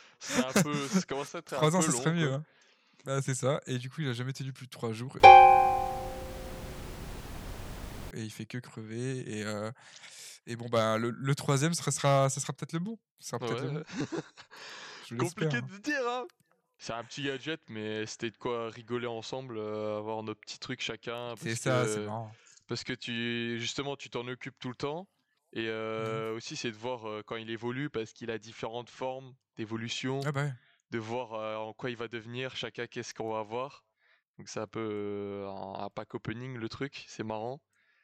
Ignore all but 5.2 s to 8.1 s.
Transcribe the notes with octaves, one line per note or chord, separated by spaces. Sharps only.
F#4 C5 G5 G#5